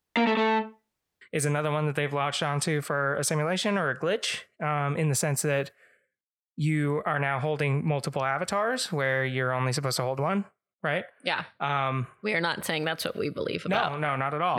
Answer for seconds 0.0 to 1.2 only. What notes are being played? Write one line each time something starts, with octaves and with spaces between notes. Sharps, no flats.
A#3
A3
A3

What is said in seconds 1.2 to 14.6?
is another one that they've latched onto for a simulation or a glitch, um, in the sense that you are now holding multiple avatars where you're only supposed to hold one, right? Yeah. Um, We are not saying that's what we believe about. no, no, not at all.